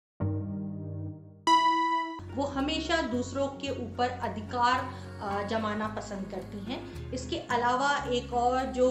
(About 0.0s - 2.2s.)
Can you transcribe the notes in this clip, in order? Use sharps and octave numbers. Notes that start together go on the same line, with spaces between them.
G2 D#3 G3
E4 B5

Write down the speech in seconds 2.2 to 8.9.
वो हमेशा दूसरों के ऊपर अधिकार जमाना पसंद करती हैं। इसके अलावा एक और जो